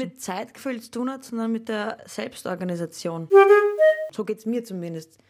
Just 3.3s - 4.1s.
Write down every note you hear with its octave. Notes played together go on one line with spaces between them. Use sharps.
G4
G#4
D#5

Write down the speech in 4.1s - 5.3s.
So geht's mir zumindest.